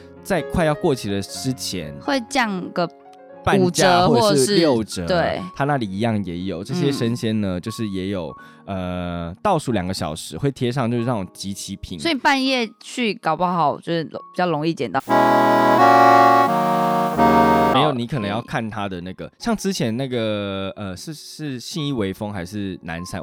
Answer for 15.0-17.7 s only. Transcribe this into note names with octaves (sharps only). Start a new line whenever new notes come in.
B2 G#3 C#4 E4
A#2 A#3 C#4 F#4
D#3 F#3 A#3
D#2 C#3 F#3 A#3 D#4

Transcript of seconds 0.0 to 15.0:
在快要过期的之前。会降个半五折价或者是六折，对，他那里一样也有这些嗯生鲜呢，就是也有呃倒数两个小时会贴上就是那种集齐品，所以半夜去搞不好就是比较容易捡到。